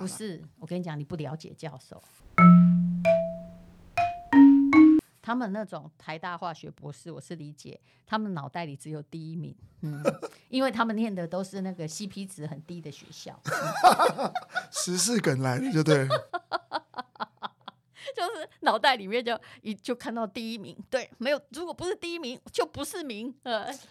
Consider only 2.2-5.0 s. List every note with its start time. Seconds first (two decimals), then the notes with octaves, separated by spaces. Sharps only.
2.38 F3
3.05 E5
3.98 F5
4.33 C#4
4.73 D#4